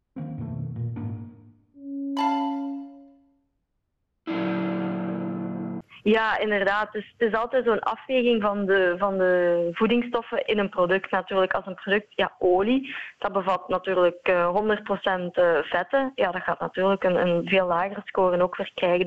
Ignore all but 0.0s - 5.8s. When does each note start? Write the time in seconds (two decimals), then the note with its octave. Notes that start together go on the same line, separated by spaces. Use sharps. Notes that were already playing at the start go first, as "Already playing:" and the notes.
0.16 D#3 A#3 C4
0.38 F2 B2 D#3 A3
0.76 A#2
0.96 F1 G#2 A#3 D4
1.77 C#4
2.17 F5 A5 B5
4.27 A#2 D3 F#3 C4 D4 E4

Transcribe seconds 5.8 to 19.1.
Ja, inderdaad. Dus het is altijd zo'n afweging van de, van de voedingsstoffen in een product. Natuurlijk, als een product, ja, olie, dat bevat natuurlijk uh, 100% vetten. Ja, dat gaat natuurlijk een, een veel lagere score ook weer krijgen.